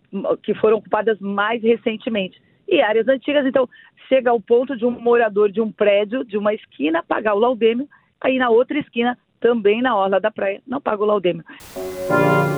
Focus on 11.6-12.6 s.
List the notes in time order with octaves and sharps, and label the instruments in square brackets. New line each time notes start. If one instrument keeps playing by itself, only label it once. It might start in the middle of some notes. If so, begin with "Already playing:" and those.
[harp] F#2
[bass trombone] A#1 [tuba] D3 [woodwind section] G3 A#3 F4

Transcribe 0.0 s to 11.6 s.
que foram ocupadas mais recentemente. E áreas antigas, então, chega ao ponto de um morador de um prédio, de uma esquina, pagar o laudêmio, aí na outra esquina também na orla da praia não paga o laudêmio.